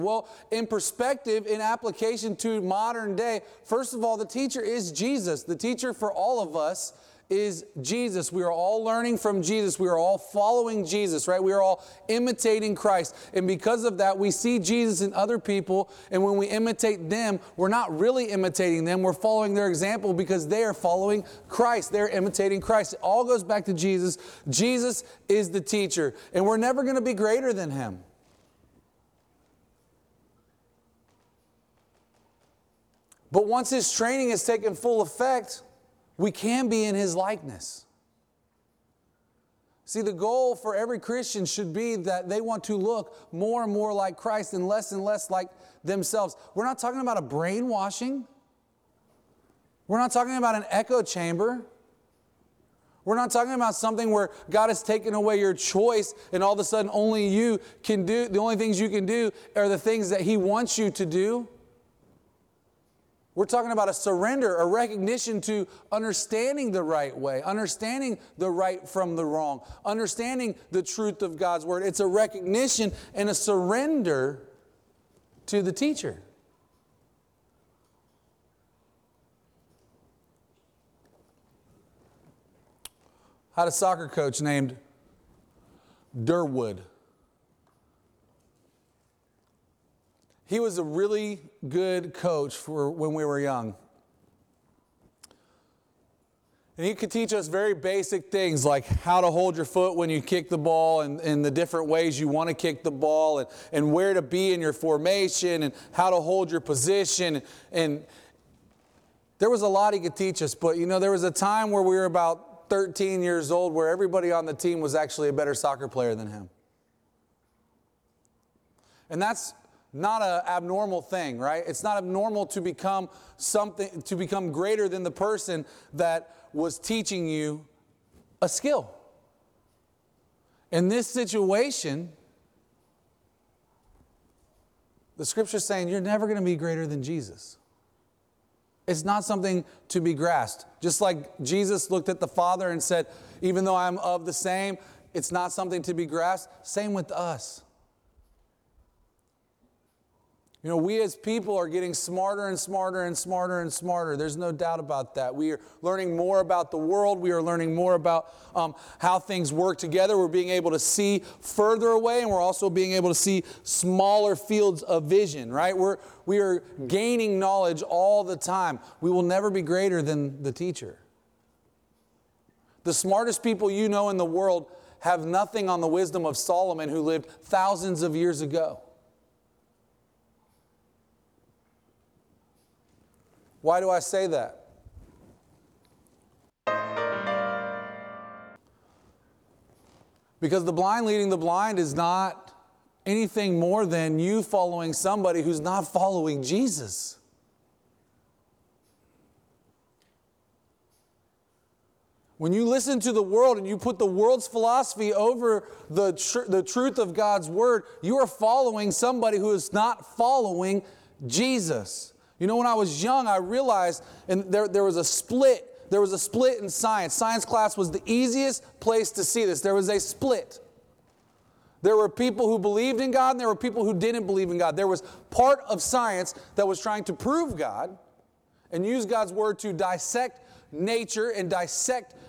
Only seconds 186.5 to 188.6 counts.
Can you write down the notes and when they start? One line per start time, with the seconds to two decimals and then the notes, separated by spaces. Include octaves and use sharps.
186.67 A2 C5 D#5
186.96 A#4 D5
187.12 G3
187.27 D5 F5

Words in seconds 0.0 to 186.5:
Well, in perspective, in application to modern day, first of all, the teacher is Jesus. The teacher for all of us is Jesus. We are all learning from Jesus. We are all following Jesus, right? We are all imitating Christ. And because of that, we see Jesus in other people. And when we imitate them, we're not really imitating them. We're following their example because they are following Christ. They're imitating Christ. It all goes back to Jesus. Jesus is the teacher. And we're never going to be greater than him. But once his training has taken full effect, we can be in his likeness. See, the goal for every Christian should be that they want to look more and more like Christ and less and less like themselves. We're not talking about a brainwashing. We're not talking about an echo chamber. We're not talking about something where God has taken away your choice and all of a sudden only you can do, the only things you can do are the things that He wants you to do. We're talking about a surrender, a recognition to understanding the right way, understanding the right from the wrong, understanding the truth of God's word. It's a recognition and a surrender to the teacher. I had a soccer coach named Durwood. He was a really good coach for when we were young. And he could teach us very basic things like how to hold your foot when you kick the ball and, and the different ways you want to kick the ball and, and where to be in your formation and how to hold your position. And there was a lot he could teach us, but you know, there was a time where we were about 13 years old where everybody on the team was actually a better soccer player than him. And that's not an abnormal thing, right? It's not abnormal to become something, to become greater than the person that was teaching you a skill. In this situation, the scripture is saying you're never going to be greater than Jesus. It's not something to be grasped. Just like Jesus looked at the Father and said, even though I'm of the same, it's not something to be grasped. Same with us. You know, we as people are getting smarter and smarter and smarter and smarter. There's no doubt about that. We are learning more about the world. We are learning more about um, how things work together. We're being able to see further away, and we're also being able to see smaller fields of vision, right? We're, we are gaining knowledge all the time. We will never be greater than the teacher. The smartest people you know in the world have nothing on the wisdom of Solomon, who lived thousands of years ago. Why do I say that?